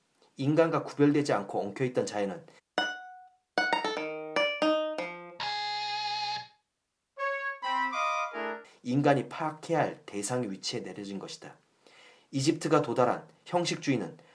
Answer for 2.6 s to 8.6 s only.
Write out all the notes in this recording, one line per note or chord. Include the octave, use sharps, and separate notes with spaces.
F#5
F#5
A#5
A4
D#3
D5
D#4
F3
B1 G#4
C#5
C4 B5
D#5 F5 B5 C6 D6 D#6
A3 D4 E4 G#4 A#4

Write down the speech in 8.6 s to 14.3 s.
인간이 파악해야 할 대상의 위치에 내려진 것이다. 이집트가 도달한 형식주의는